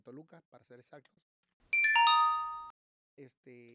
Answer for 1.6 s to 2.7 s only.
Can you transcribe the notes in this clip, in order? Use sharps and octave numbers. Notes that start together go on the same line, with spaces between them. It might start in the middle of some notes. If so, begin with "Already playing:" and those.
D7
A6
A#5
D#6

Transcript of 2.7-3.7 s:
Este,